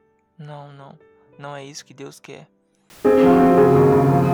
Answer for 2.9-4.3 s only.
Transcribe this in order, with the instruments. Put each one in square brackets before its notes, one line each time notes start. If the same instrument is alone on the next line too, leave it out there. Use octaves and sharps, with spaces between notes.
[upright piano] C4 [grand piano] G#4
[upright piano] F3 [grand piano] F4
[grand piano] F#4
[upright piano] C4
[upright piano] C#3 [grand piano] G#4
[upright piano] D#2
C#3
F3